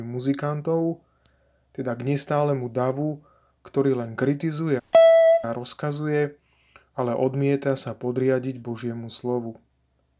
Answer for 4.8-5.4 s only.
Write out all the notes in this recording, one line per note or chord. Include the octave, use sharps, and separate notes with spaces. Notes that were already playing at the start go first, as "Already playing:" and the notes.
E5